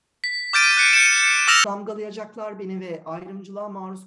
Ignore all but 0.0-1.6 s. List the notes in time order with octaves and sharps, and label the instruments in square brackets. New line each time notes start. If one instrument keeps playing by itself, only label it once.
[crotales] B6
D6 F6 G6 A6 D7 D#7
F#6 C#7
G6 C#7 D#7 E7
C#7
D6 E6 F6 A#6 E7 F7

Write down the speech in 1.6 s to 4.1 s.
damgalayacaklar beni ve ayrımcılığa maruz